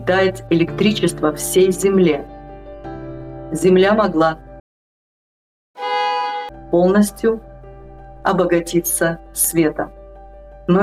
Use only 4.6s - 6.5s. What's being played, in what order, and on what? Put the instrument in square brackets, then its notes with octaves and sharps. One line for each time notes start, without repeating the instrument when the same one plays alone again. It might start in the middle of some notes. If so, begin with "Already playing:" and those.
[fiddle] G#4 [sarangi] B4